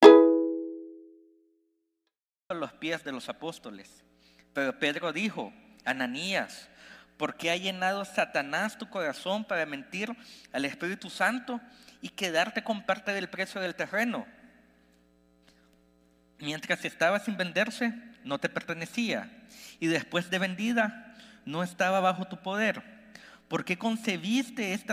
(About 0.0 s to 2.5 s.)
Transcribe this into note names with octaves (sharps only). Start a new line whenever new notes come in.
E4 G#4 B4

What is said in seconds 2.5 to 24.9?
a los pies de los apóstoles. Pero Pedro dijo, Ananías, ¿por qué ha llenado Satanás tu corazón para mentir al Espíritu Santo y quedarte con parte del precio del terreno? Mientras estaba sin venderse, no te pertenecía, y después de vendida, no estaba bajo tu poder. ¿Por qué concebiste este